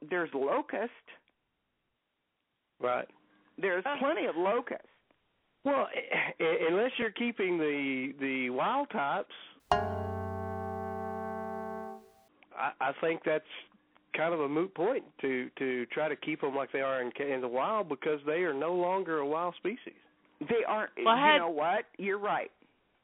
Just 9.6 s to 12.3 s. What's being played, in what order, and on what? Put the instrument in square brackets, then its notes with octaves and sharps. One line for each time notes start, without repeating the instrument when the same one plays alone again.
[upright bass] F#2 [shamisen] G#3 F5 [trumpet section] A3 G4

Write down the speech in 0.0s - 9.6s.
There's locust. Right. There's Uh. plenty of locust. Well, i- i- unless you're keeping the the wild types,